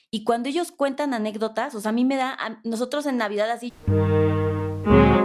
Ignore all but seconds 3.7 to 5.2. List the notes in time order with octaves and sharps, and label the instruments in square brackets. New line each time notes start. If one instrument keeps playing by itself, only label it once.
[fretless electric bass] G2 [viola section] D#3
[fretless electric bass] D2 A#2 [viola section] F#3 G#3 C4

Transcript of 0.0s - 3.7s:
Y cuando ellos cuentan anécdotas, o sea, a mí me da, nosotros en Navidad así